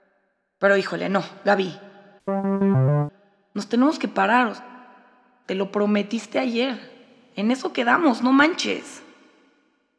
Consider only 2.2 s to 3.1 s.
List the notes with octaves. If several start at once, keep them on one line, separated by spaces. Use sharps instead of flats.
G3
G3
G3
C3
D3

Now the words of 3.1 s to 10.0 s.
Nos tenemos que parar. Te lo prometiste ayer. En eso quedamos, no manches.